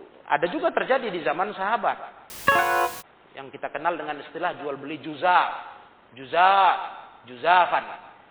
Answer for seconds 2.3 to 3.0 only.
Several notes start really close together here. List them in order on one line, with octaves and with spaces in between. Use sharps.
C#5 A4 F4 F#5 B4